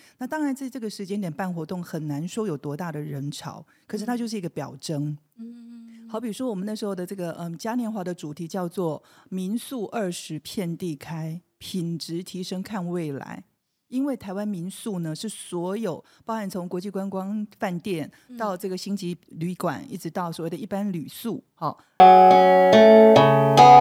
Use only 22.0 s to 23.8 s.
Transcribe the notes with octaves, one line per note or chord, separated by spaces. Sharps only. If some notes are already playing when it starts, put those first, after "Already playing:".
Already playing: F#3 G#4
C#4
A3
C#3
B3 G#4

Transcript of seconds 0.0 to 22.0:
那当然在这个时间点办活动，很难说有多大的人潮，可是它就是一个表征。嗯。好比说，我们那时候的这个嗯嘉年华的主题叫做“民宿二十遍地开，品质提升看未来”。因为台湾民宿呢，是所有包含从国际观光饭店到这个星级旅馆，一直到所谓的一般旅宿，好，